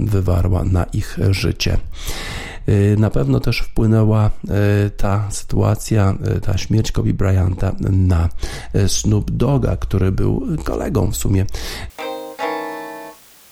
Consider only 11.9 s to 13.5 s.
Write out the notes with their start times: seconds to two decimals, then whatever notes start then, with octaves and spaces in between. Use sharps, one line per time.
11.98 D#3 C4 C5
12.39 D#3 E3 A3 C#4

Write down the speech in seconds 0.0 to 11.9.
wywarła na ich życie. Na pewno też wpłynęła ta sytuacja, ta śmierć Kobe Bryanta na Snoop Doga, który był kolegą w sumie